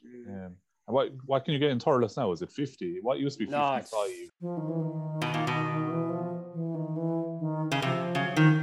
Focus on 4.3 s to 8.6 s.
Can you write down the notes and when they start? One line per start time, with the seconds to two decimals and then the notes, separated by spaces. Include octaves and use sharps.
4.40 F3
4.57 D#3
4.68 E3
4.80 D#3
5.22 B2
5.34 A#2
5.47 B2
5.87 E3
6.09 F3
6.52 E3
6.74 D#3
6.96 E3
7.39 D#3
7.72 C#3
7.82 C3 F3
8.15 C#3 F#3
8.36 D#3 F3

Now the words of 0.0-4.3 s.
Um, and what what can you get in Thurles now? Is it fifty? What used to be no, it's, fifty-five?